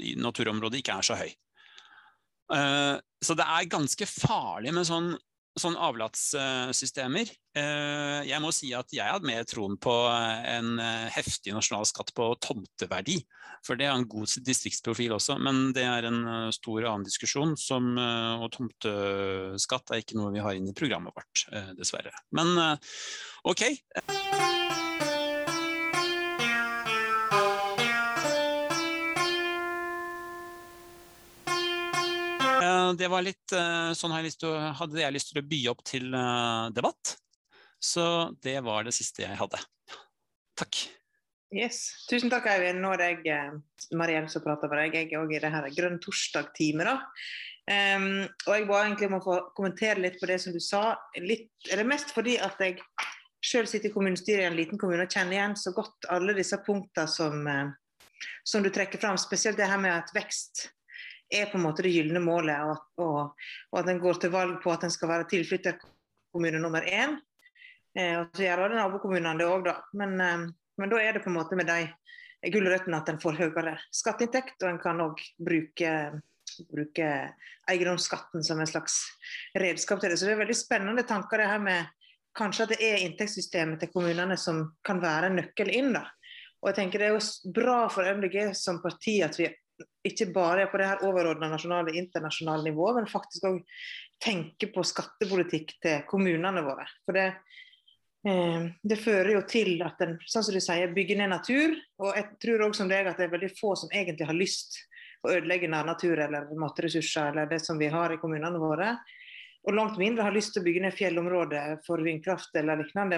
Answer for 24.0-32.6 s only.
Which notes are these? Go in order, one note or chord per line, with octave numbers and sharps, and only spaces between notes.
G4
G4
F4
E4
D4
E4
F4
A#3
A3
G3
A#3
E4
D4
E4
F4
F4
F4
C4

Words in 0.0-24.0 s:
naturområdet ikke er så høy. Så det er ganske farlig med sånn sånn avlatssystemer. Eh, jeg må si at jeg hadde mer troen på en eh, heftig nasjonal skatt på tomteverdi. For det er en god distriktsprofil også, men det er en eh, stor annen diskusjon. Som, og tomteskatt er ikke noe vi har inn i programmet vårt, dessverre. Men ok,